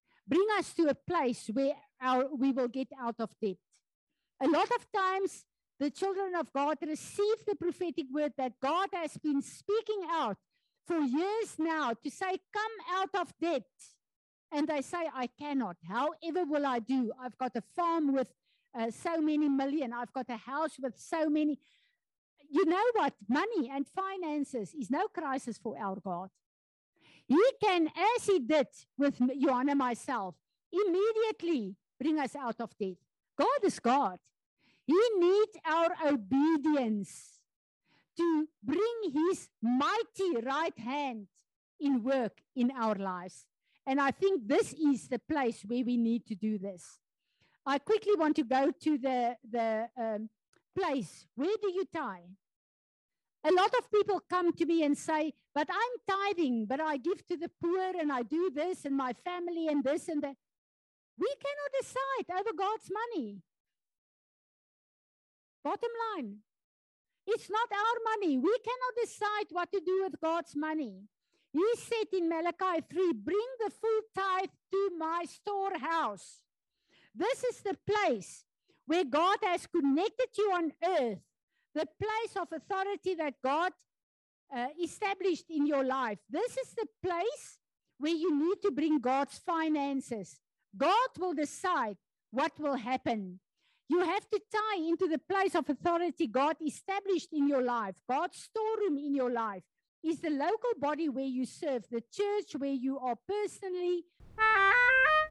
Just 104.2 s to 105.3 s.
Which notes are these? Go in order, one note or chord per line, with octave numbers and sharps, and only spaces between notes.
A4
G4
B4
C5
D#5